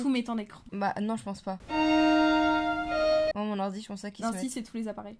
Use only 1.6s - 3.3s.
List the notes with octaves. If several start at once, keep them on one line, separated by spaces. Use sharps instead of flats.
D#4 F5 A#5
D#5